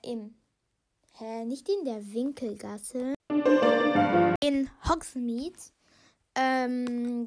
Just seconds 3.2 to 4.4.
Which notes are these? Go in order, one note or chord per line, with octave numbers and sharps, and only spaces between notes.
D4
D4 C5
A#3 D5
D4
G2 F5
F3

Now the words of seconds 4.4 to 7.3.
In Hogsmeade. Ähm,